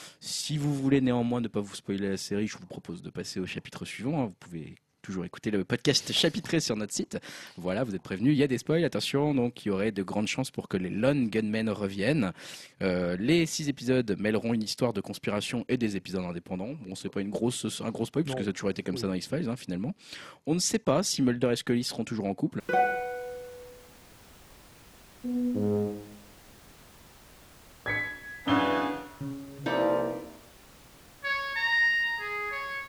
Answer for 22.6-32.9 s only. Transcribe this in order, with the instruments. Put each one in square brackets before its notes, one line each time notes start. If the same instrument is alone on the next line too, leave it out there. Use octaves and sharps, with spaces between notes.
[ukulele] B4 F#5
[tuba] B3
G#2
[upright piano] G#6 B6 C#7
[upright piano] F#2 D4 G7 [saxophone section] C#3 E3 B3
[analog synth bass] C#3
[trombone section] C2 F3 B4 [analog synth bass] A#3 [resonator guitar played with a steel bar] D#4 E4 D5
[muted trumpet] C#5
A#5
G#4
C#5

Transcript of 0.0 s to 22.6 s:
Si vous voulez néanmoins ne pas vous spoiler la série, je vous propose de passer au chapitre suivant. Hein. Vous pouvez toujours écouter le podcast chapitré sur notre site. Voilà, vous êtes prévenus. Il y a des spoils, attention. Donc, il y aurait de grandes chances pour que les Lone Gunmen reviennent. Euh, les six épisodes mêleront une histoire de conspiration et des épisodes indépendants. Bon, c'est pas une grosse, un gros spoil puisque ça a toujours été comme ça dans X-Files, hein, finalement. On ne sait pas si Mulder et Scully seront toujours en couple.